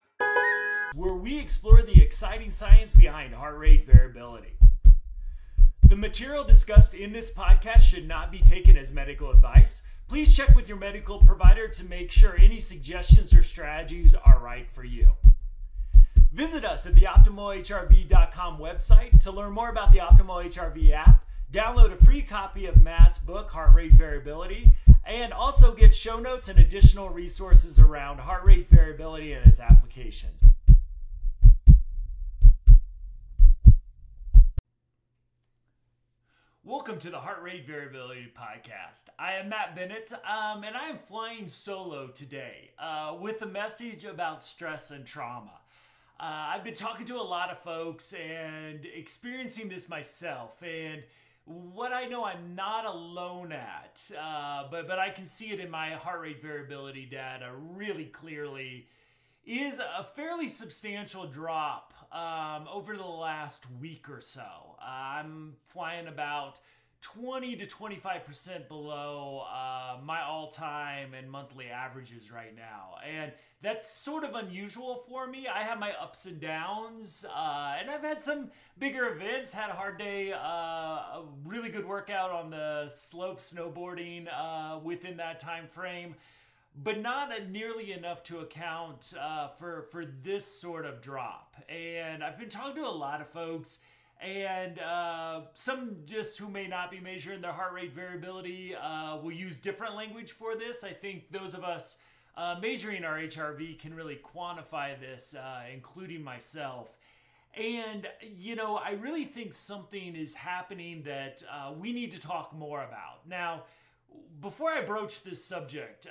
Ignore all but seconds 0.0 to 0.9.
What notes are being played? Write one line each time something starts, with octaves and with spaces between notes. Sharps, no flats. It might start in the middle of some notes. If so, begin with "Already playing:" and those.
G#4 B4 G#6
G#4 B4
A#6
G#6